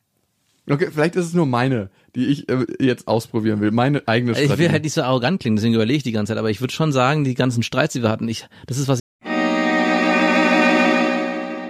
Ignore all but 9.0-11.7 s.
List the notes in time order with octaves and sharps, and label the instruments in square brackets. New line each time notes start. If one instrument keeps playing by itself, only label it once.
[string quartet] F#3 A#3 B3 D#4 G4 C#5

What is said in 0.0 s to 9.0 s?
okay, vielleicht ist es nur meine, die ich äh, jetzt ausprobieren will. Meine eigene ich will Strategie. halt nicht so arrogant klingen, deswegen überlege ich die ganze Zeit. Aber ich würde schon sagen, die ganzen Streits, die wir hatten, ich, das ist, was